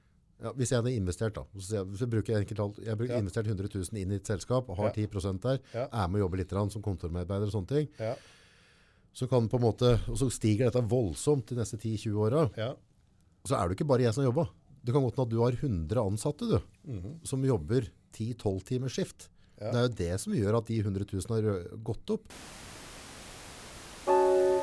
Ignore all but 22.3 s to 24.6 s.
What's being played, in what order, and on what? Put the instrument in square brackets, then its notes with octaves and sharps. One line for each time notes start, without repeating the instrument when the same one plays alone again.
[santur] C#4 D#5 A5 [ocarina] F#4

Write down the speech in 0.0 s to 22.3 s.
ja, hvis jeg hadde investert da, så jeg, så bruker jeg, enkelt jeg bruker investert 100 000 inn i et selskap, har Ja. 10 der, er med å jobbe litt som kontormedarbeider og sånne ting, Ja, så kan på en måte, og så stiger dette voldsomt de neste 10-20 åra, ja, så er det ikke bare jeg som jobber. Det kan godt hende at du har 100 ansatte du, som jobber 10-12 timers skift. Det er jo det som gjør at de 100 000 har gått opp.